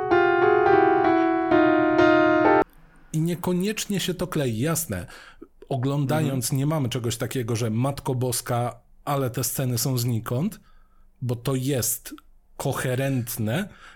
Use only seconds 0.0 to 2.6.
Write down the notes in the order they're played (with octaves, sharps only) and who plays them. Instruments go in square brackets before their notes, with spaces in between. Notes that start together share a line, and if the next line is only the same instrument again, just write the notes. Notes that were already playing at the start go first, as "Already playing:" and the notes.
Already playing: [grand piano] F#4 G#4
F4 G4
F#4 G#4
G4
E4 F#4
E4 F#4
D#4 F4
D#4 F4
G4 A4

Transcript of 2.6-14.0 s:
i niekoniecznie się to klei. Jasne, oglądając mhm. nie mamy czegoś takiego, że Matko Boska, ale te sceny są znikąd, bo to jest koherentne.